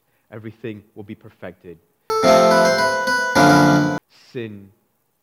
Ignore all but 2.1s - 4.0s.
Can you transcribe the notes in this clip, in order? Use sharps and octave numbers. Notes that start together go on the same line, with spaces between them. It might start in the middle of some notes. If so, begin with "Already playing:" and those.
Already playing: A4
C3 F3 A3 C4
B4
C5
B4
B4
F#2 D3 F3 A#3 C#4 B4
B4